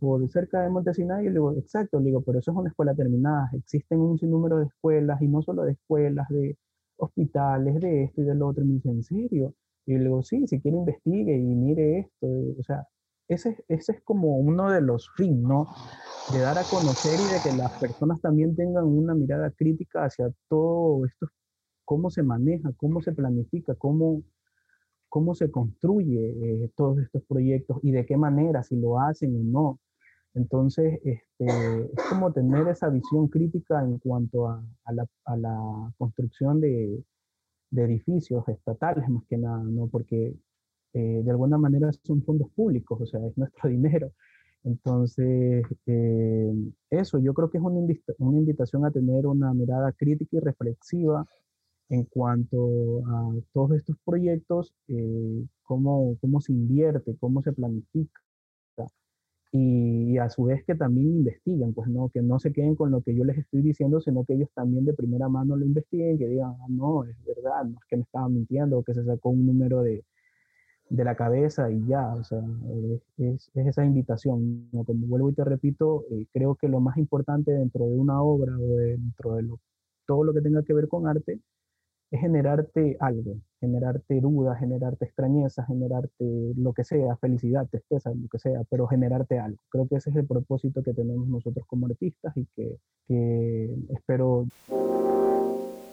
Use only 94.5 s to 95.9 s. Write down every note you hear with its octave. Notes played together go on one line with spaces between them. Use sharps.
A#2 F#3 C4 D#4 G4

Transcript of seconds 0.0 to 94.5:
por cerca de Montesina, y le digo, exacto, le digo, pero eso es una escuela terminada, existen un sinnúmero de escuelas, y no solo de escuelas, de hospitales, de esto y del otro, y me dice, ¿en serio? Y le digo, sí, si quiere investigue y mire esto, o sea, ese, ese es como uno de los fines, ¿no? de dar a conocer y de que las personas también tengan una mirada crítica hacia todo esto, cómo se maneja, cómo se planifica, cómo, cómo se construye eh, todos estos proyectos y de qué manera, si lo hacen o no. Entonces, este, es como tener esa visión crítica en cuanto a, a, la, a la, construcción de, de, edificios estatales, más que nada, ¿no? Porque eh, de alguna manera son fondos públicos, o sea, es nuestro dinero. Entonces, eh, eso yo creo que es una, una, invitación a tener una mirada crítica y reflexiva en cuanto a todos estos proyectos, eh, cómo, cómo, se invierte, cómo se planifica. Y, a su vez que también investiguen, pues no, que no se queden con lo que yo les estoy diciendo, sino que ellos también de primera mano lo investiguen, que digan, ah, no, es verdad, no es que me estaban mintiendo, que se sacó un número de, de la cabeza y ya, o sea, es, es, esa invitación. Como vuelvo y te repito, eh, creo que lo más importante dentro de una obra o dentro de todo lo que tenga que ver con arte es generarte algo, generarte dudas, generarte extrañeza, generarte lo que sea, felicidad, tristeza, lo que sea, pero generarte algo. Creo que ese es el propósito que tenemos nosotros como artistas y que, que espero